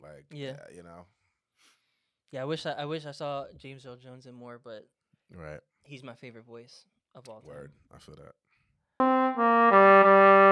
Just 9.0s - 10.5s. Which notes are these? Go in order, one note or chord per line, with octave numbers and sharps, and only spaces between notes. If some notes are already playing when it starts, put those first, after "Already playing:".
Already playing: C4
A#3
G3
G3